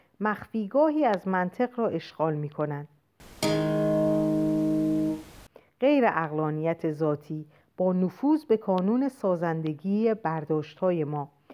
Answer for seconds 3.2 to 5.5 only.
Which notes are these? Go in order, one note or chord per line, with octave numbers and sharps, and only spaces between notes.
D#3 G#3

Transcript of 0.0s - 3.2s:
مخفیگاهی از منطق را اشغال می کنند.